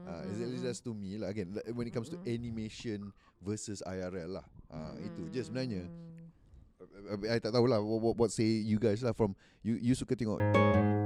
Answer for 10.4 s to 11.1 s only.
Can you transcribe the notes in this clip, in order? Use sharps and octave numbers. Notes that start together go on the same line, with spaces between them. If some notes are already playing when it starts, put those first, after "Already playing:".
Already playing: G#2
G#3 C#5
G#2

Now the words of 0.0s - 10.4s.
Ah, at least that's to me lah. Again, when it comes to animation versus IRL lah. Ah, itu je sebenarnya. Hmm. I tak tahulah what, what, what say you guys lah from you you suka tengok